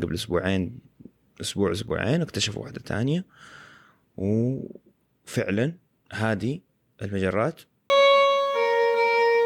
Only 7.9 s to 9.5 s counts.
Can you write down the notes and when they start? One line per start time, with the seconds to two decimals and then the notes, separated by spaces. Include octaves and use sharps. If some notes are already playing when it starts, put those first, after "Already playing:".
Already playing: C#5
8.54 A#4
8.95 A#4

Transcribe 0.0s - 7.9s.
قبل أسبوعين أسبوع أسبوعين اكتشفوا واحدة تانية وفعلا هذه المجرات